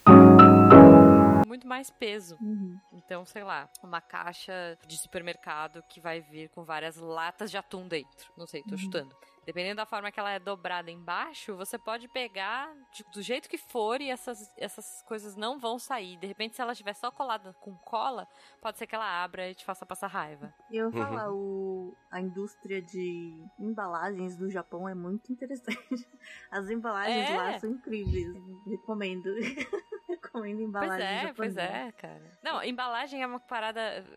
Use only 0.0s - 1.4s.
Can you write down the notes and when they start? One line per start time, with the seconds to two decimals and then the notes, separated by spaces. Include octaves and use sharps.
0.07 G#2 F#3 C#4 D#6
0.39 E6
0.70 F#2 E3 G#3 C#4 E6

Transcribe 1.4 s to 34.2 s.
muito mais peso. Uhum. Então, sei lá, uma caixa de supermercado que vai vir com várias latas de atum dentro. Não sei, tô uhum. chutando. Dependendo da forma que ela é dobrada embaixo, você pode pegar de- do jeito que for e essas, essas coisas não vão sair. De repente, se ela estiver só colada com cola, pode ser que ela abra e te faça passar raiva. E eu vou Uhum. falar, o, a indústria de embalagens do Japão é muito interessante. As embalagens É. lá são incríveis. Recomendo. Recomendo Pois embalagens é, pois é, cara. Não, embalagem é uma parada.